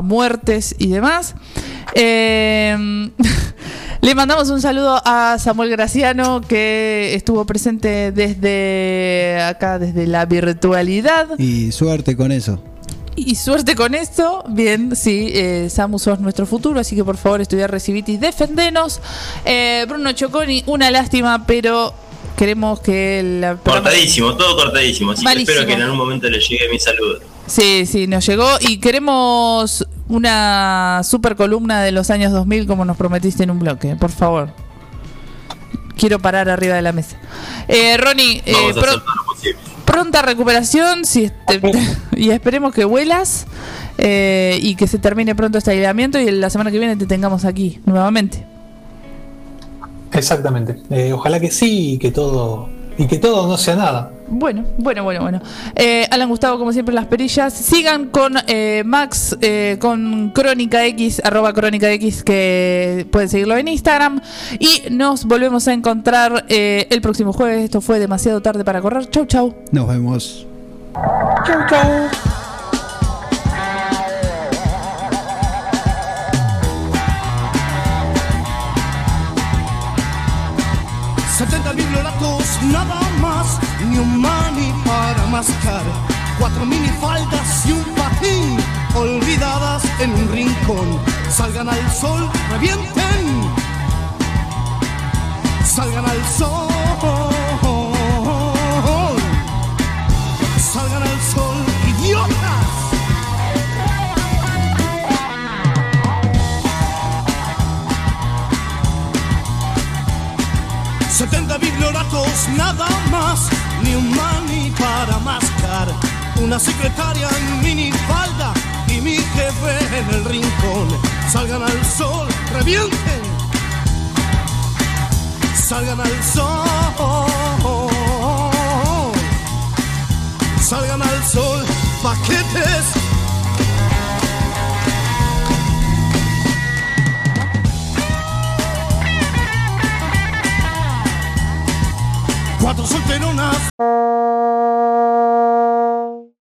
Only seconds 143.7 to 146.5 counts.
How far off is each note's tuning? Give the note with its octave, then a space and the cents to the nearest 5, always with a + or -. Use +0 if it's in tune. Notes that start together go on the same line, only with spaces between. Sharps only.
A#3 +15